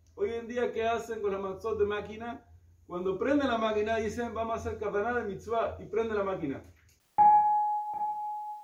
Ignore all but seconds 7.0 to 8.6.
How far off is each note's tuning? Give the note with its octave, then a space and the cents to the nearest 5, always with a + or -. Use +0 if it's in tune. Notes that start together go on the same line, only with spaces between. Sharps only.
G#5 +20
G#5 +25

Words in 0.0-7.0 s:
Hoy en día, ¿qué hacen con la matzot de máquina? Cuando prenden la máquina dicen, vamos a hacer kavaná de mitzvah y prende la máquina.